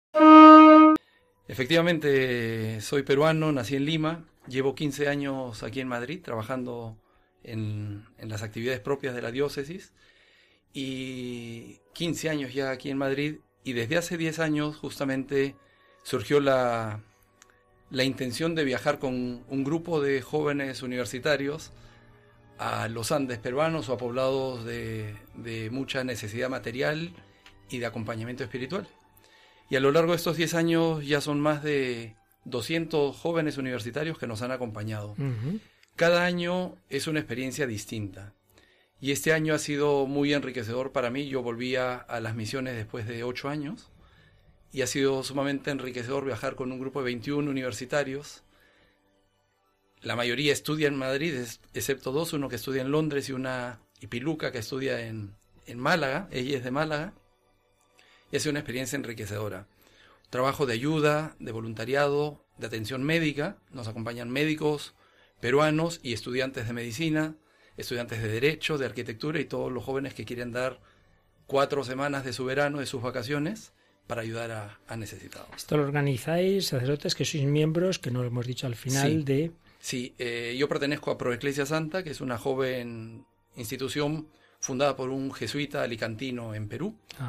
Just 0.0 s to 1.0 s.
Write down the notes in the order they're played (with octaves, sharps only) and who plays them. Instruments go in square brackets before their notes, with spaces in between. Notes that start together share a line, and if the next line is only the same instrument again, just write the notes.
[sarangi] D#4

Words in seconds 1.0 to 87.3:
Efectivamente, soy peruano, nací en Lima, llevo 15 años aquí en Madrid trabajando en, en, las actividades propias de la diócesis y 15 años ya aquí en Madrid y desde hace 10 años justamente surgió la, la intención de viajar con un grupo de jóvenes universitarios a los Andes peruanos o a poblados de, mucha necesidad material y de acompañamiento espiritual. Y a lo largo de estos 10 años ya son más de 200 jóvenes universitarios que nos han acompañado. Cada año es una experiencia distinta. Y este año ha sido muy enriquecedor para mí. Yo volvía a las misiones después de 8 años. Y ha sido sumamente enriquecedor viajar con un grupo de 21 universitarios la mayoría estudia en Madrid, excepto dos, uno que estudia en Londres y una y Piluca que estudia en, en Málaga, ella es de Málaga, y ha sido una experiencia enriquecedora. Trabajo de ayuda, de voluntariado, de atención médica, nos acompañan médicos peruanos y estudiantes de medicina, estudiantes de derecho, de arquitectura y todos los jóvenes que quieren dar cuatro semanas de su verano, de sus vacaciones, para ayudar a, necesitados. Esto lo organizáis, sacerdotes que sois miembros, que no lo hemos dicho al final, de Sí, eh, yo pertenezco a Proeclesia Santa, que es una joven institución fundada por un jesuita alicantino en Perú,